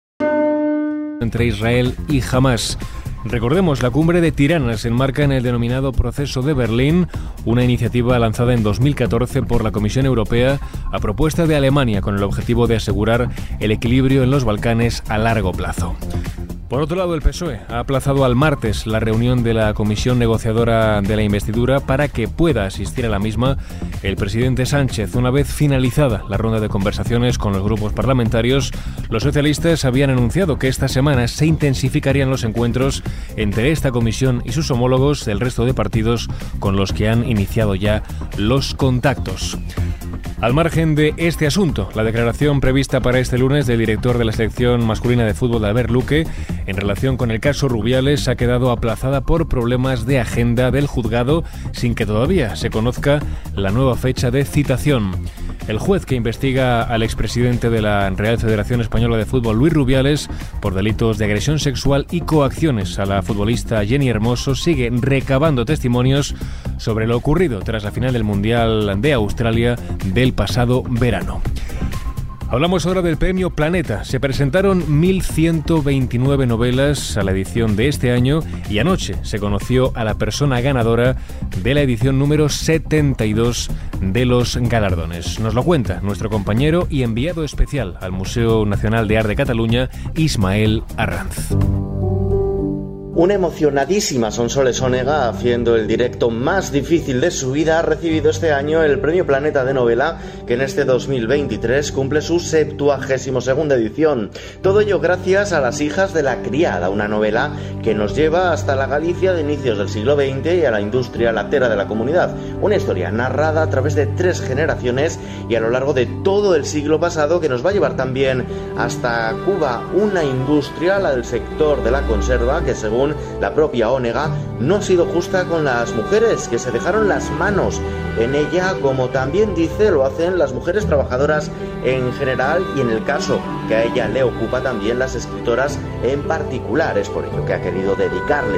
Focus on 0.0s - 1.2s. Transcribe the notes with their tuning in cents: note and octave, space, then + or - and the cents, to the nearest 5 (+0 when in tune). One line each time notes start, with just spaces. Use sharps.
D4 +40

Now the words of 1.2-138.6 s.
entre Israel y Hamas. Recordemos, la cumbre de Tiranas se enmarca en el denominado Proceso de Berlín, una iniciativa lanzada en 2014 por la Comisión Europea a propuesta de Alemania con el objetivo de asegurar el equilibrio en los Balcanes a largo plazo. Por otro lado, el PSOE ha aplazado al martes la reunión de la comisión negociadora de la investidura para que pueda asistir a la misma el presidente Sánchez. Una vez finalizada la ronda de conversaciones con los grupos parlamentarios, los socialistas habían anunciado que esta semana se intensificarían los encuentros entre esta comisión y sus homólogos del resto de partidos con los que han iniciado ya los contactos. Al margen de este asunto, la declaración prevista para este lunes del director de la selección masculina de fútbol de Albert Luque en relación con el caso Rubiales ha quedado aplazada por problemas de agenda del juzgado sin que todavía se conozca la nueva fecha de citación. El juez que investiga al expresidente de la Real Federación Española de Fútbol, Luis Rubiales, por delitos de agresión sexual y coacciones a la futbolista Jenny Hermoso, sigue recabando testimonios sobre lo ocurrido tras la final del Mundial de Australia del pasado verano. Hablamos ahora del premio Planeta. Se presentaron 1.129 novelas a la edición de este año y anoche se conoció a la persona ganadora de la edición número 72 de los galardones. Nos lo cuenta nuestro compañero y enviado especial al Museo Nacional de Arte de Cataluña, Ismael Arranz. Una emocionadísima Sonsoles Onega, haciendo el directo más difícil de su vida, ha recibido este año el Premio Planeta de Novela, que en este 2023 cumple su 72 segunda edición. Todo ello gracias a Las hijas de la criada, una novela que nos lleva hasta la Galicia de inicios del siglo XX y a la industria latera de la comunidad. Una historia narrada a través de tres generaciones y a lo largo de todo el siglo pasado que nos va a llevar también hasta Cuba, una industria, la del sector de la conserva, que según la propia Onega, no ha sido justa con las mujeres, que se dejaron las manos en ella, como también dice, lo hacen las mujeres trabajadoras en general y en el caso que a ella le ocupa también las escritoras en particular. Es por ello que ha querido dedicarle